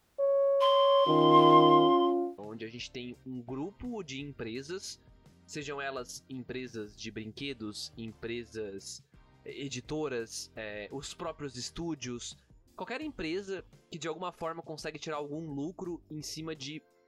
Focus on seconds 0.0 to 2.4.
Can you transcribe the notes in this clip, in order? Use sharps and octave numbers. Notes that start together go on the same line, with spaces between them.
C#5
C6
D#3 C#4 F4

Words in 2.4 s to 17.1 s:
Onde a gente tem um grupo de empresas, sejam elas empresas de brinquedos, empresas eh, editoras, é, os próprios estúdios, qualquer empresa que de alguma forma consegue tirar algum lucro em cima de